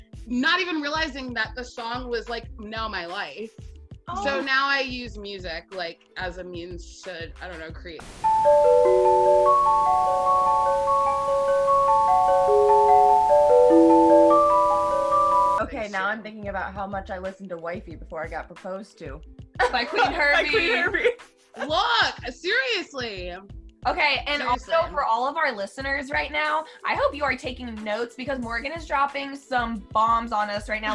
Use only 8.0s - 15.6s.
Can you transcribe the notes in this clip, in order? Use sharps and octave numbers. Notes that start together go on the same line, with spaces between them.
A5
D5
B4
F#4
A5
D5
C#6
A5
F#5
C#5
C#6
A5
C#5
C#6
G#5
C#5
C#5
C#6
A5
F#5
C#5
G#4
A5
F#5
A5
D5
B4
E4
A5
D5
D6
B5
G#5
C#5
D6
B5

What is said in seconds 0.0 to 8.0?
not even realizing that the song was like now my life. So Oh. now I use music like as a means to I don't know create.